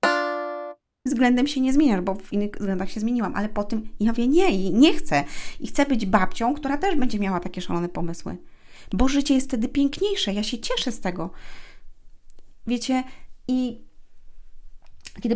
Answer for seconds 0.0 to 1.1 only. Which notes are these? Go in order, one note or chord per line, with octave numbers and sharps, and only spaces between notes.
D4 F4